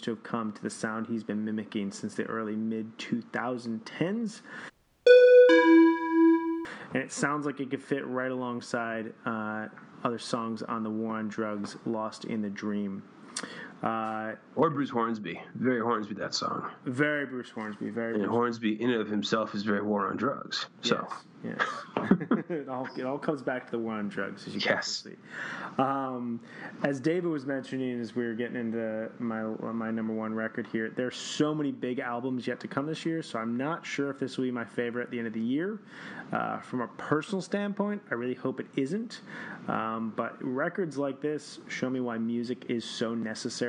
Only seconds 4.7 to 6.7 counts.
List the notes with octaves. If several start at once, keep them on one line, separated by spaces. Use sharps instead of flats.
B4
E4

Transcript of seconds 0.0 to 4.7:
to have come to the sound he's been mimicking since the early mid 2010s.